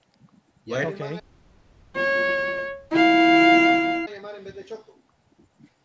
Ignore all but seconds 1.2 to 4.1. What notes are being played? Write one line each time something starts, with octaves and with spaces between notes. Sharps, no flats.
C#5
E4 F5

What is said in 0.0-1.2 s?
¿Y a Bueno. quién van Ok.